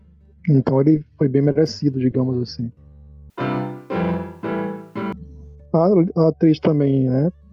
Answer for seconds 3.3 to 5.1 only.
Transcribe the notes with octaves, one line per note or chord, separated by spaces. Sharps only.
C3 G3 D4 F4 B4
F2 E3 G3 C4
A2 E3 G3
A2 G3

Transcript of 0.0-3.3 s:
Então ele foi bem merecido, digamos assim.